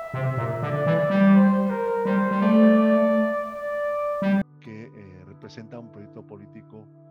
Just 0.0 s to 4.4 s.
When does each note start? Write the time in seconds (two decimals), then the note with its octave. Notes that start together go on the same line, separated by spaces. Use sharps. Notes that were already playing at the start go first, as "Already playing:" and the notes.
Already playing: E5
0.14 C3
0.37 A#2
0.62 D3 D5
0.86 E3
1.10 G3
1.34 C5
1.70 A#4
2.05 G3 C5
2.31 G3
2.42 A3 D5
2.77 D5
3.50 D5
4.22 G3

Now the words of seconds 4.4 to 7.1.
que eh, representa un proyecto político